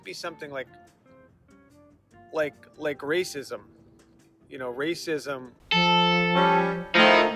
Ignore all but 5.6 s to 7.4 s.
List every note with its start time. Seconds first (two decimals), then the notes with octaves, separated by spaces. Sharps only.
5.72 F3 A4
6.36 G3 C#4
6.95 D#3 F3 A3 D#4 E4